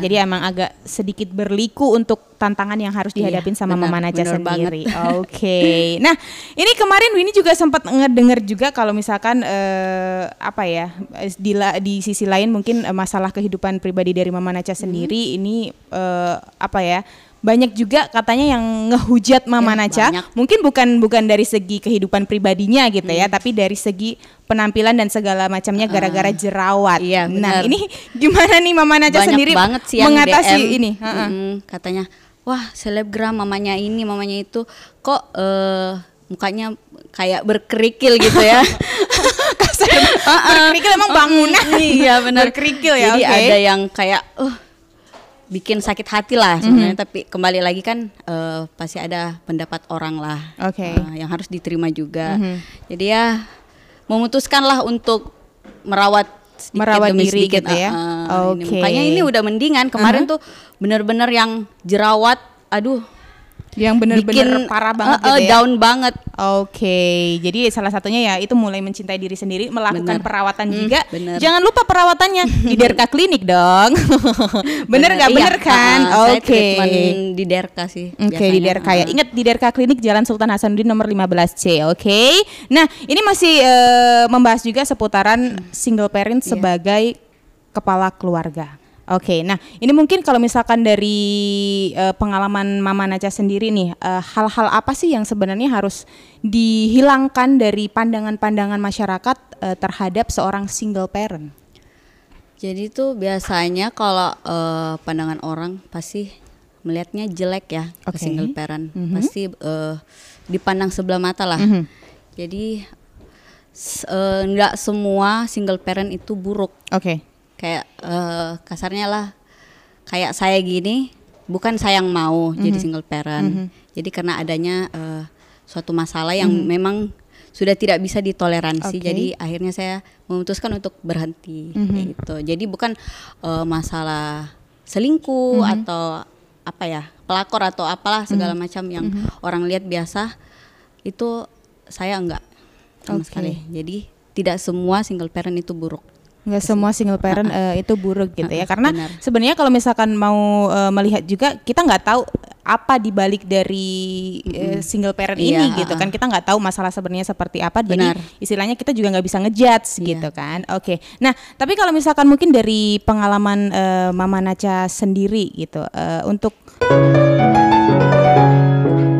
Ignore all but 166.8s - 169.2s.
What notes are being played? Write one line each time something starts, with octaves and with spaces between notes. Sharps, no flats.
B4
C#3 E3 C#5
D5
A2 E3 F#5
G#5
A5
C#3 F#3
B4
D5
F#5
C#3 F#3 G#5
C#3 E3